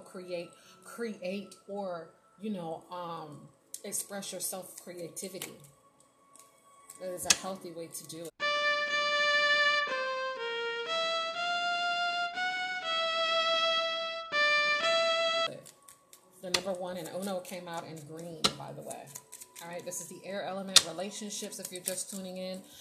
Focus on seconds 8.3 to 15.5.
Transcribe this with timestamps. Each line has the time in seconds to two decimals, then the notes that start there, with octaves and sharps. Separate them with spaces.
8.40 D5
8.90 D5
9.89 C5
10.38 A#4
10.88 E5
11.36 F5
12.35 F#5
12.84 E5
14.33 D5
14.82 E5